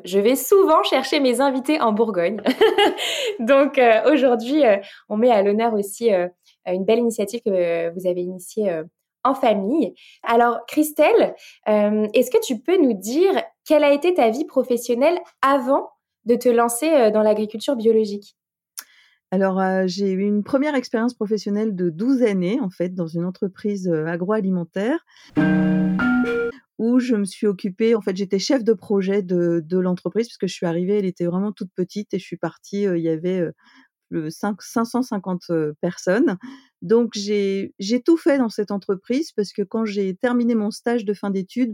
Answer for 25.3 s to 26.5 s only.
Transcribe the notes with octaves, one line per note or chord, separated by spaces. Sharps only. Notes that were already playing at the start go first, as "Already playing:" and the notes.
D#3 F#3 G6
B3 F6
A#4